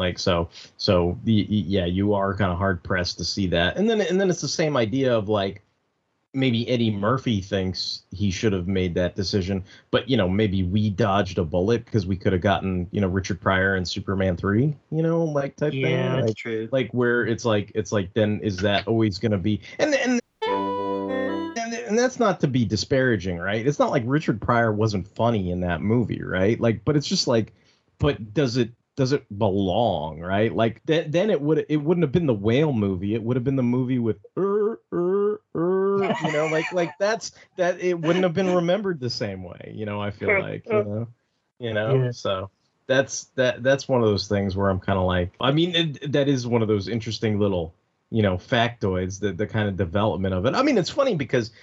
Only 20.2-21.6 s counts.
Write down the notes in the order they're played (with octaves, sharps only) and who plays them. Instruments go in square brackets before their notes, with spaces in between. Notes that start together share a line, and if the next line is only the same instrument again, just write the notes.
[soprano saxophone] A4
[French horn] G2 [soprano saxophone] B4
[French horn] G2
[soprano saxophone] C4
E4